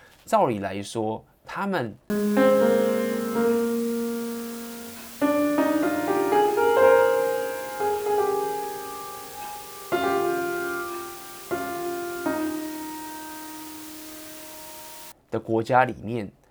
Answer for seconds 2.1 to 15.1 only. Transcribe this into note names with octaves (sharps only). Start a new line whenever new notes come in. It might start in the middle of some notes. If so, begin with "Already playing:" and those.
Already playing: G#3
C4
A#3
A#3
D4
D#4
F4
G4
G#4
A#4
C5
A#4
G#4
G#4
G4
F4
G4
F4
D#4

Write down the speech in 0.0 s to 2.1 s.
照理来说，他们